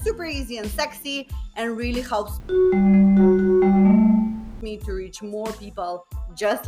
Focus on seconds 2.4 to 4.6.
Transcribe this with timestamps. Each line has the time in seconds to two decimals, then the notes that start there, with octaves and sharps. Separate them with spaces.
2.49 F#4
2.72 G3
2.94 G3
3.17 F#4
3.39 F#4
3.62 G3
3.85 A3